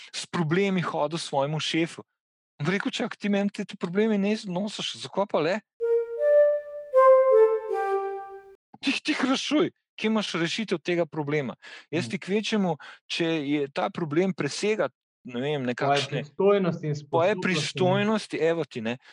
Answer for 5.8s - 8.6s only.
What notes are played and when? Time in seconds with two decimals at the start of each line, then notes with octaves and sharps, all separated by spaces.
5.81 A#4
6.19 D5
6.94 C5
7.31 A4
7.69 G4